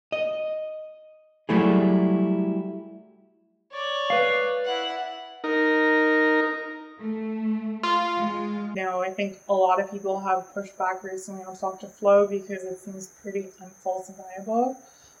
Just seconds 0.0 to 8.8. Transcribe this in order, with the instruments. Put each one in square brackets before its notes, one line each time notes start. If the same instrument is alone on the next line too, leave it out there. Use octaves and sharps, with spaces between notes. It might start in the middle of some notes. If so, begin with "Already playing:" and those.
[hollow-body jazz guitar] D#5
F#3 G3 A3 E4 G#4
[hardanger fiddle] C#5 D5
[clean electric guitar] B4 F5
[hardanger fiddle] E4 F#5
[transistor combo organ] D#4 A#4
[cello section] A3
[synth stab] F4
[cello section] G#3